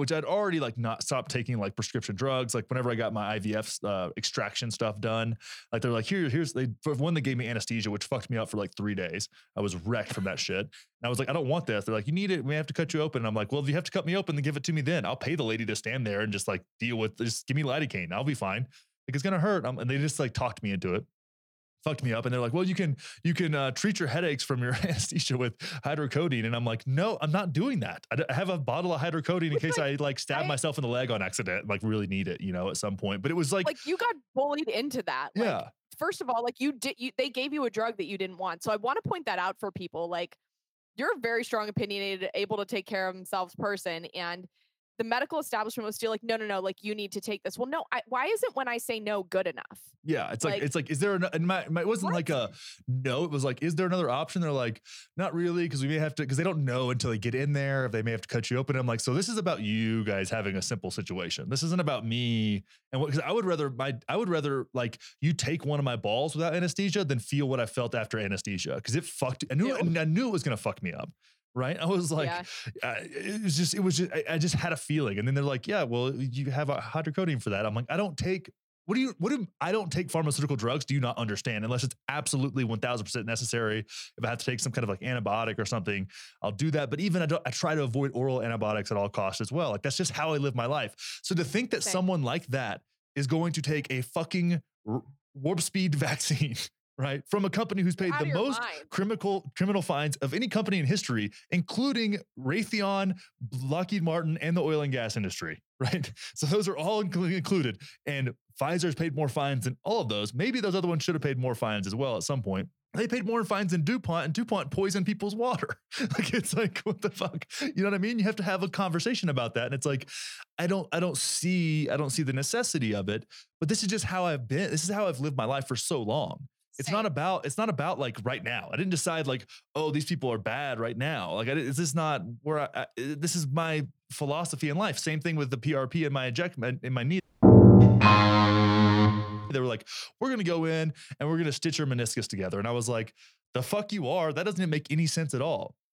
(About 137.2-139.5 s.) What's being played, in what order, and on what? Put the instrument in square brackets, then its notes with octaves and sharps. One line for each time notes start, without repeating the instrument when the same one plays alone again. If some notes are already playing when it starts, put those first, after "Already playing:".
[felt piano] B1 G2 A#2
[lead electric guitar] G#2 [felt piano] C6 D#7